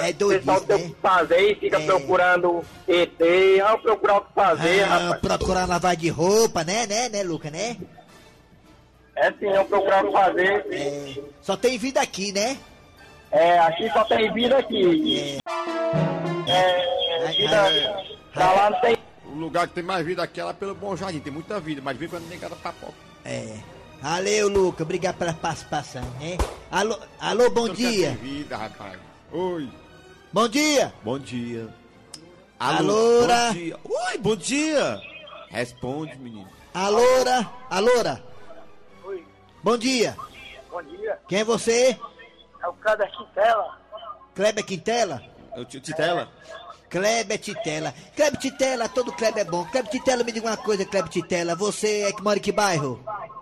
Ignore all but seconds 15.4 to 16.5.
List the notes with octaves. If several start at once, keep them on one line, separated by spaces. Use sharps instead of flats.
F4 E5 A5 B5 D6
A#3 E4 E5
D#3 E3 F#3 C#4
F4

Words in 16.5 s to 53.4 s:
É. É, vida pra lá não tem. O lugar que tem mais vida aqui é lá pelo Bom Jardim. Tem muita vida, mas quando nem cada papoca. É. Valeu, Luca. Obrigado pela participação, né? Alô, alô bom quer dia. ter vida, rapaz. Oi. Bom dia. Bom dia. Alora. Bom dia. Oi, bom dia. Responde, menino. Alora. Alora. Bom dia. bom dia. Quem é você? É o Kleber Quintela. Kleber Quintela? Eu te Titela. Kleber Titela. Kleber Titela, todo Kleber é bom. Kleber Titela, me diga uma coisa, Kleber Titela. Você é que mora em que bairro?